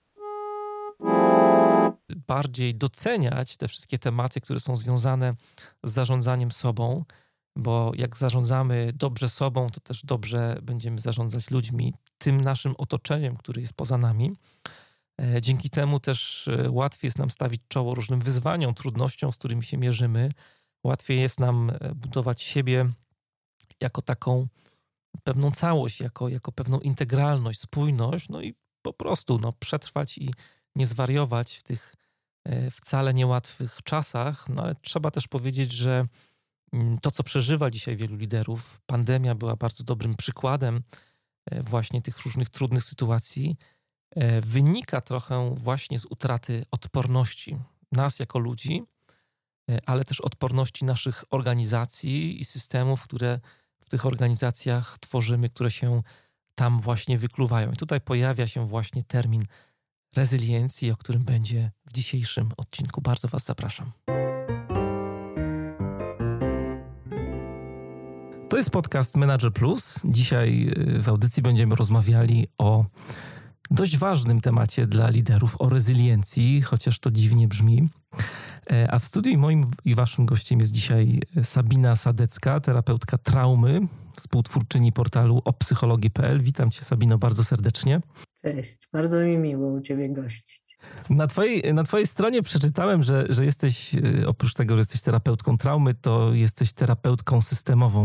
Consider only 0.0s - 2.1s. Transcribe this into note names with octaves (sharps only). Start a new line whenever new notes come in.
G#4
F3 G3 A3 C4 E4 G#4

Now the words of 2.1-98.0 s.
bardziej doceniać te wszystkie tematy, które są związane z zarządzaniem sobą, bo jak zarządzamy dobrze sobą, to też dobrze będziemy zarządzać ludźmi, tym naszym otoczeniem, które jest poza nami. Dzięki temu też łatwiej jest nam stawić czoło różnym wyzwaniom, trudnościom, z którymi się mierzymy. Łatwiej jest nam budować siebie jako taką pewną całość, jako, jako pewną integralność, spójność, no i po prostu no, przetrwać i nie zwariować w tych e, wcale niełatwych czasach, no ale trzeba też powiedzieć, że mm, to, co przeżywa dzisiaj wielu liderów, pandemia była bardzo dobrym przykładem e, właśnie tych różnych trudnych sytuacji, e, wynika trochę właśnie z utraty odporności nas jako ludzi, ale też odporności naszych organizacji i systemów, które w tych organizacjach tworzymy, które się tam właśnie wykluwają. I tutaj pojawia się właśnie termin rezyliencji, o którym będzie w dzisiejszym odcinku. Bardzo Was zapraszam. To jest podcast Manager Plus. Dzisiaj y, w audycji będziemy rozmawiali o dość ważnym temacie dla liderów, o rezyliencji, chociaż to dziwnie brzmi. E, a w studiu moim i waszym gościem jest dzisiaj Sabina Sadecka, terapeutka traumy, współtwórczyni portalu opsychologii.pl. Witam cię Sabino bardzo serdecznie. Cześć, bardzo mi miło u ciebie gościć. Na twojej, na twojej stronie przeczytałem, że, że jesteś, e, oprócz tego, że jesteś terapeutką traumy, to jesteś terapeutką systemową.